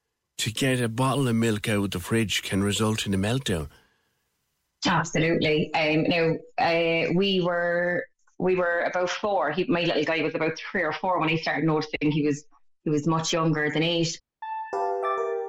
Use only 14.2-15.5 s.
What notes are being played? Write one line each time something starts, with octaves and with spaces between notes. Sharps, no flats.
A5
G4 B4 F5
G4 E5 D6 A6
A#4